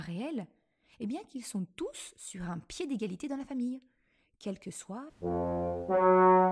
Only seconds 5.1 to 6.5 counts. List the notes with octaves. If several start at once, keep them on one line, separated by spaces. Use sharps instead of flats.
F2
F#3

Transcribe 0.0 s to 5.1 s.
réelle, eh bien qu'ils sont tous sur un pied d'égalité dans la famille, quelle que soit